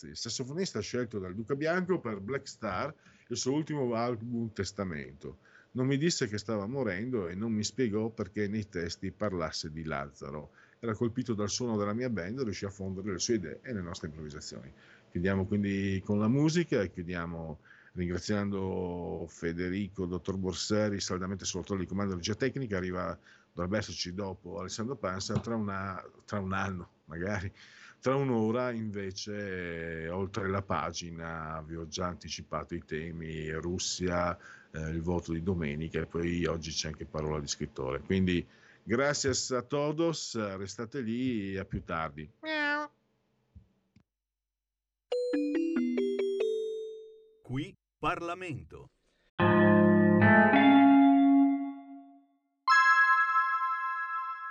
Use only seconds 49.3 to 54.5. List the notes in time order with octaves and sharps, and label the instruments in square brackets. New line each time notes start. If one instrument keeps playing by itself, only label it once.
[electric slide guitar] G#2 F3
G#3 A3
C#4 F5
[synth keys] C6 E6 G#6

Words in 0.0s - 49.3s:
Il sassofonista scelto dal Duca Bianco per Black Star, il suo ultimo album Testamento. Non mi disse che stava morendo e non mi spiegò perché nei testi parlasse di Lazzaro. Era colpito dal suono della mia band e riuscì a fondere le sue idee e le nostre improvvisazioni. Chiudiamo quindi con la musica e chiudiamo ringraziando Federico, dottor Borseri, saldamente sotto di comando di regia tecnica. Arriva, dovrebbe esserci dopo Alessandro Panza, tra, una, tra un anno magari. Tra un'ora invece, oltre la pagina, vi ho già anticipato i temi Russia, eh, il voto di domenica e poi oggi c'è anche parola di scrittore. Quindi grazie a todos, restate lì e a più tardi. Qui Parlamento.